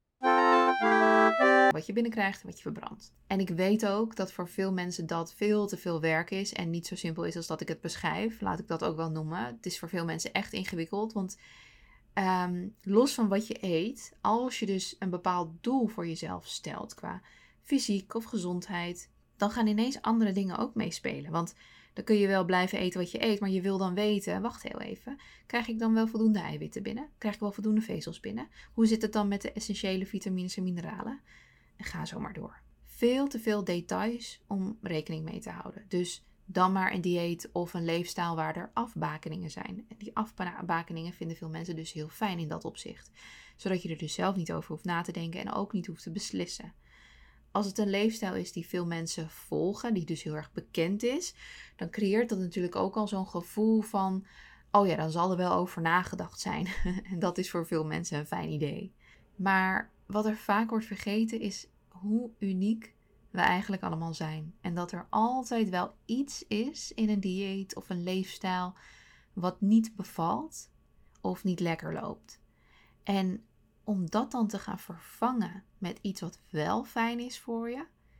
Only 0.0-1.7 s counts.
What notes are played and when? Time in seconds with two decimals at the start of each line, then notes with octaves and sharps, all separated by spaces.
0.23 C4 F4 A4 G5
0.37 A#5
0.52 A5
0.67 G5
0.81 A3 E4 G4 F5
0.90 G5
1.01 E5
1.40 C4 G4 D5